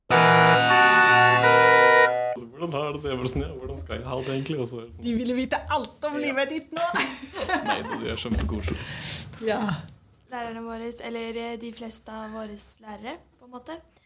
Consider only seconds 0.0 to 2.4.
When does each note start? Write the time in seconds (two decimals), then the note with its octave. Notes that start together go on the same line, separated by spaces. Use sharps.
0.11 E3 A#4 D#5 F#5
0.70 F#4 A5
1.43 A#4 B4 A#6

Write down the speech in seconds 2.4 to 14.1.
også. Hvordan har du det? Hvordan skal jeg ha det egentlig? Og så, det sånn, De ville vite alt om Ja. livet ditt nå! nei, det er kjempekoselig. Ja. Lærerne våre, eller eh, de fleste av våre lærere, på en måte.